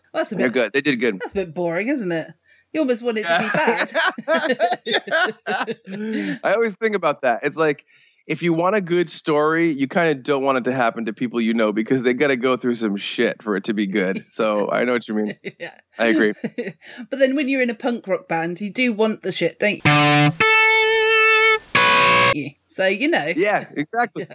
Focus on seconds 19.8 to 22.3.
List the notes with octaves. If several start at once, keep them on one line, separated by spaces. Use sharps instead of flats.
D3
A4
B4 C#5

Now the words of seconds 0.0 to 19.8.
That's a They're good. They did good. That's a bit boring, isn't it? You almost want it to be bad. I always think about that. It's like if you want a good story, you kind of don't want it to happen to people you know because they got to go through some shit for it to be good. So I know what you mean. yeah. I agree. but then when you're in a punk rock band, you do want the shit, don't